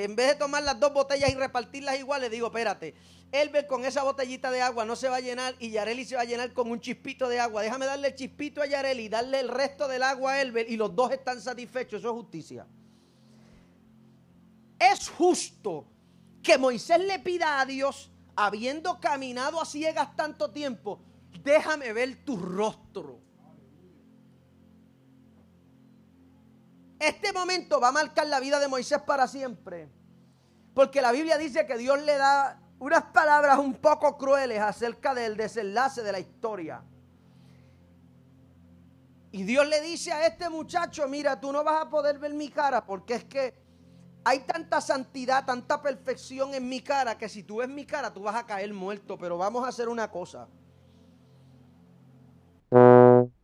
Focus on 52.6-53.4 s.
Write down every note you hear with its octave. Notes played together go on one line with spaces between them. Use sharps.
B2